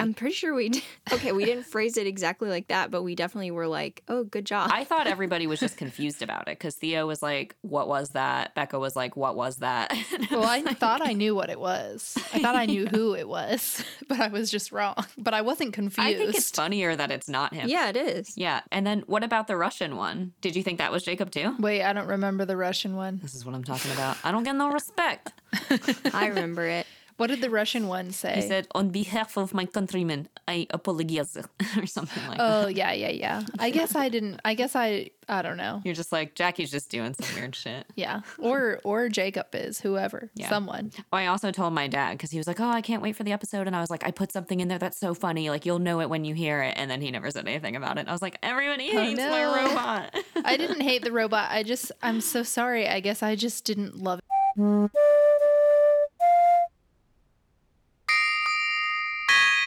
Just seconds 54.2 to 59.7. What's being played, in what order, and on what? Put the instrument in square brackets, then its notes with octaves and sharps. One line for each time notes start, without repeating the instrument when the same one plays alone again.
[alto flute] G5
G#3
D5
D5
F5
[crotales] D#6 A#6 C7 D7
D#6
C#6 G#6 A#6 B6 D#7 G7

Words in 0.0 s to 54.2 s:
I'm pretty sure we did. Okay, we didn't phrase it exactly like that, but we definitely were like, "Oh, good job." I thought everybody was just confused about it because Theo was like, "What was that?" Bekah was like, "What was that?" Well, I thought I knew what it was. I thought I knew who it was, but I was just wrong. But I wasn't confused. I think it's funnier that it's not him. yeah, it is. Yeah. And then what about the Russian one? Did you think that was Jacob too? Wait, I don't remember the Russian one. This is what I'm talking about. I don't get no respect. I remember it. What did the Russian one say? He said, "On behalf of my countrymen, I apologize," or something like oh, that. oh, yeah, yeah, yeah. I guess I didn't. I guess I. I don't know. You're just like Jackie's just doing some weird shit. Yeah, or or Jacob is whoever, Yeah. someone. Oh, I also told my dad because he was like, "Oh, I can't wait for the episode," and I was like, "I put something in there that's so funny, like you'll know it when you hear it." And then he never said anything about it. I was like, "Everybody oh, hates my no. robot." I didn't hate the robot. I just. I'm so sorry. I guess I just didn't love